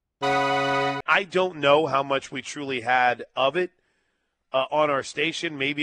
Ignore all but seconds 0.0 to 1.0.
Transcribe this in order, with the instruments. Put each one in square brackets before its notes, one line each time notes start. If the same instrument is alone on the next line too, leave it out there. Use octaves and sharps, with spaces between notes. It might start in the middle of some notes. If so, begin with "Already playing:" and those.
[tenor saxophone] C#3 [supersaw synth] F#5 B5 D#6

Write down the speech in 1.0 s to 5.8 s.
I don't know how much we truly had of it uh, on our station. Maybe